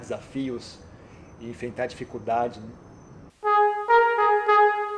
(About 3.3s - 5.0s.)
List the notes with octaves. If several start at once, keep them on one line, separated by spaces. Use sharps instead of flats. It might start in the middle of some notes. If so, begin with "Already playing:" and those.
G#4
A#4
G#4
G#4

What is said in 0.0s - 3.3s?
desafios e enfrentar dificuldades, né?